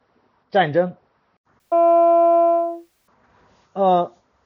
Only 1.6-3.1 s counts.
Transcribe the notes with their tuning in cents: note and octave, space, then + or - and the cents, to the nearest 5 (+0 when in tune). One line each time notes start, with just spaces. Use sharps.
E4 +45